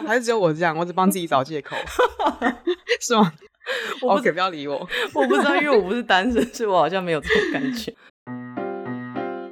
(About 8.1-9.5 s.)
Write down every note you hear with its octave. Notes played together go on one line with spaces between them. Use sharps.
B2
G3 C4 F4
B2
G3 C4 F4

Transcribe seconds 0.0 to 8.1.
还是只有我这样？我只帮自己找借口，是吗？我不，okay, 不要理我，我不知道，因为我不是单身，所以我好像没有这种感觉。